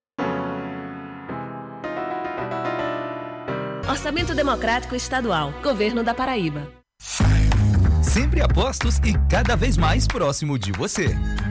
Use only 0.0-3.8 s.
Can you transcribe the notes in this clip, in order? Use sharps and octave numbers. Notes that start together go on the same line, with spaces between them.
F2 C#3 F#3 A3 B3 C#4
C3 E3 G#3
D#4 F4
E4 F#4
E4 F#4
D#4 F4
B2 G3 E4 F#4
E4 F#4
D#4 F4
D4 E4
C3 D#3 G3